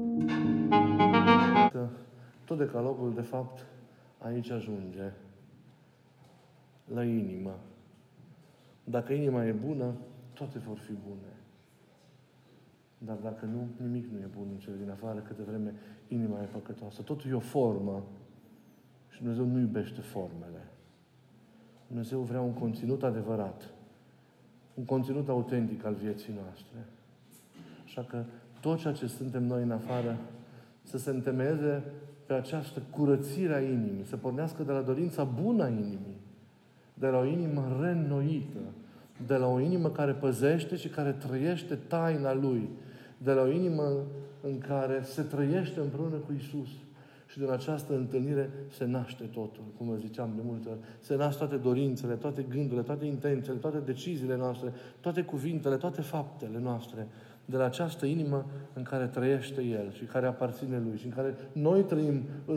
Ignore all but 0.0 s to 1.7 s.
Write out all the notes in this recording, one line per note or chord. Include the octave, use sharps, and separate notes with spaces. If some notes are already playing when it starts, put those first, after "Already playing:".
Already playing: A#3
D#3
A#1
G#2 G#3
F#3 G#3
A#3
A#3 B3
A#2 G#3